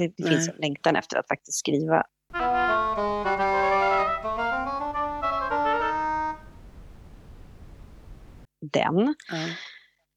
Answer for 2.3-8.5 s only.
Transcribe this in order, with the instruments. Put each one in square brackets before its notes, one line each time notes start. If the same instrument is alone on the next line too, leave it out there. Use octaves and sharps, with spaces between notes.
[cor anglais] F4
[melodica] B3 [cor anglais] E4
[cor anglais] F4
[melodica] A3
G#3
[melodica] G3 [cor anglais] F#4
[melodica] G3 [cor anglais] G4
[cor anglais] C5
C#5
D5
F5
E5
D#5
E5
[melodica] A3
[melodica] A#3 [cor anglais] F5
[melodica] C4
C#4
D4
[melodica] D4 [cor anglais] D5
[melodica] C#4 [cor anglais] E5
[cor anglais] E5
C5
[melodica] D4 [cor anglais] A#4
[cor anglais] A4
A#4
[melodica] D#4 [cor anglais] A4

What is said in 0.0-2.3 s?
Det, det finns en längtan efter att faktiskt skriva